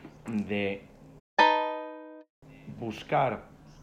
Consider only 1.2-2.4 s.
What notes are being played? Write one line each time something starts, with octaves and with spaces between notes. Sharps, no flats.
D#4 B4 A5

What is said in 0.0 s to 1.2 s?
de